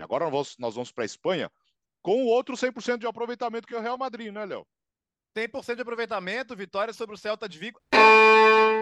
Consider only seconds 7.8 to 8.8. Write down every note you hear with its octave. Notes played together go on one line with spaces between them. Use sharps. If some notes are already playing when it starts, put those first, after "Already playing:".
A3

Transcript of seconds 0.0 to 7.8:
Agora nós vamos, nós vamos para a Espanha com o outro 100% de aproveitamento que é o Real Madrid, né, Léo? 100% de aproveitamento, vitória sobre o Celta de Vigo.